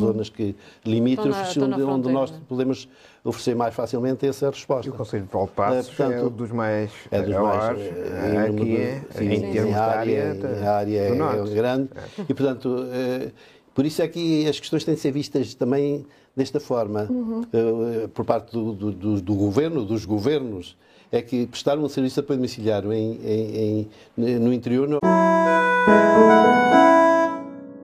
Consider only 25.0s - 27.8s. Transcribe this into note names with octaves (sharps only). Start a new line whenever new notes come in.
F#3 E4
B4
G#3 E4
A3
F#5
B3
C#4 E4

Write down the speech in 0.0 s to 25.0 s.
zonas que limítrofes, onde, onde nós podemos oferecer mais facilmente essa resposta. E o Conselho de Valpassos é um dos mais é dos mais, é, aqui é, sim, em termos de área, a área é grande. É. E, portanto, uh, por isso é que as questões têm de ser vistas também desta forma, uhum. uh, por parte do, do, do, do governo, dos governos, é que prestar um serviço de apoio domiciliário em, em, em, no interior não é